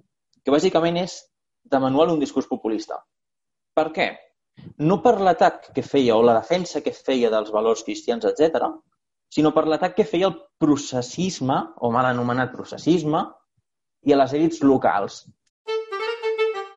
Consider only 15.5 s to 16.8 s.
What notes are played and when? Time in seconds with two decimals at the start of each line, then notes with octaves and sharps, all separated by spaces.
15.67 A4
15.90 G4
15.99 A4
16.06 A#4
16.22 A4
16.37 A4
16.54 G4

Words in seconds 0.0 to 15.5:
que bàsicament és de manual un discurs populista. Per què? No per l'atac que feia o la defensa que feia dels valors cristians, etc, sinó per l'atac que feia el processisme, o mal anomenat processisme, i a les elits locals.